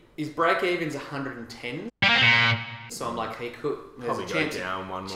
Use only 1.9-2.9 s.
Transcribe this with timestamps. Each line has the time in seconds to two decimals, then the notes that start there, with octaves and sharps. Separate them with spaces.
2.03 G3
2.09 A#3
2.15 C4
2.22 A#2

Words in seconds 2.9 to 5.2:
so I'm like he could. There's probably a go down one more